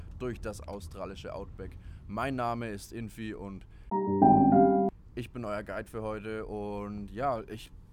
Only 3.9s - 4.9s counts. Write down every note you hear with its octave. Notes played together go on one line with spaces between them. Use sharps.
G3 A#5
G2
G#1 G5
C#4
G3 F5